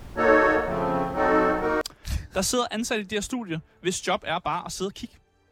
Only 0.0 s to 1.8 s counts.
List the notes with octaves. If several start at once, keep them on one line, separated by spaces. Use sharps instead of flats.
A#3 D#4 F#4 A4 C#5
C#3 F3 A3 C4
F#3 C4 D#4 F#4 A4
A#3 D#4 F#4 A#4